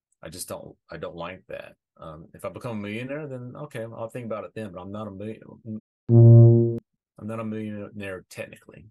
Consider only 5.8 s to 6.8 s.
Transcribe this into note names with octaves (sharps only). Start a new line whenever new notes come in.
A#2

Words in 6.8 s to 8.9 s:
I'm not a millionaire technically.